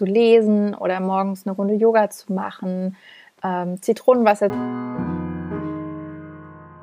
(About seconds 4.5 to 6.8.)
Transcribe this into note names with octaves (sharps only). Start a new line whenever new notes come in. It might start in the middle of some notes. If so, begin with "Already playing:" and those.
Already playing: B2 G#3 B3 G#4
F2 D#3 B3
D#3 G#3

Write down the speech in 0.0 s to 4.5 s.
lesen oder morgens eine Runde Yoga zu machen, ähm, Zitronenwasser